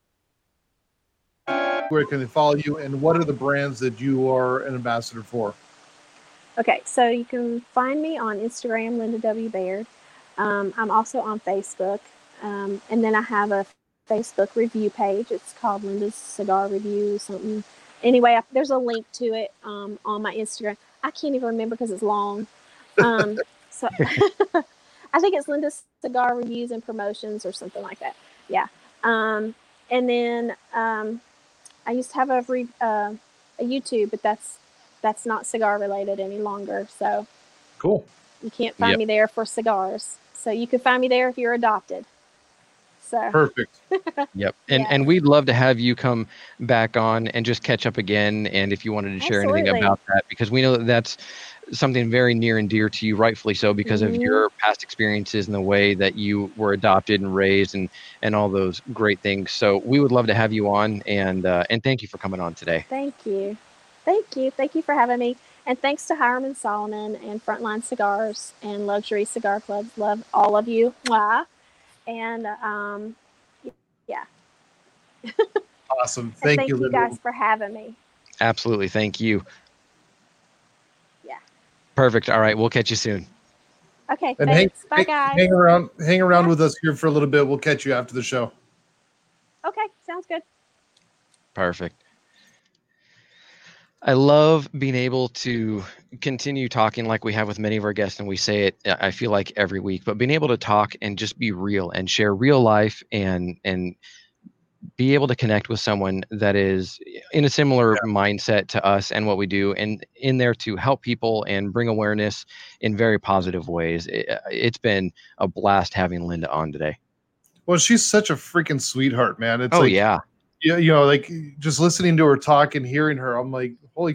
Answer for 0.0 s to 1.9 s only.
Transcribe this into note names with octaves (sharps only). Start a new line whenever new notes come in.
B3 C#4 D4 F4 C#5 E5 G5 G#5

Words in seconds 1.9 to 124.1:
Where can they follow you? And what are the brands that you are an ambassador for? Okay, so you can find me on Instagram, Linda W. Baird. Um, I'm also on Facebook. Um, and then I have a Facebook review page. It's called Linda's Cigar Review, something. Anyway, I, there's a link to it um, on my Instagram. I can't even remember because it's long. Um, so I think it's Linda's Cigar Reviews and Promotions or something like that. Yeah. Um, and then um, I used to have a, re- uh, a YouTube, but that's that's not cigar related any longer. So Cool. you can't find Yep. me there for cigars. So you can find me there if you're adopted. So Perfect. Yep. And Yeah. and we'd love to have you come back on and just catch up again and if you wanted to share anything about that because we know that that's something very near and dear to you rightfully so because of Mhm. your past experiences and the way that you were adopted and raised and and all those great things. So we would love to have you on and uh, and thank you for coming on today. thank you. Thank you. Thank you for having me. And thanks to Hiram and Solomon and Frontline Cigars and Luxury Cigar Clubs. Love all of you. Mwah. And um, yeah. Awesome. Thank, thank you, you guys for having me. Absolutely. Thank you. Yeah. Perfect. All right. We'll catch you soon. Okay. And hang. Bye, guys. hang around, hang around with us here for a little bit. We'll catch you after the show. Okay. Sounds good. Perfect. I love being able to continue talking like we have with many of our guests, and we say it. I feel like every week, but being able to talk and just be real and share real life and and be able to connect with someone that is in a similar mindset to us and what we do, and in there to help people and bring awareness in very positive ways. It, uh, it's been a blast having Linda on today. Well, she's such a freaking sweetheart, man. It's oh like, yeah, yeah, you know, like just listening to her talk and hearing her, I'm like, holy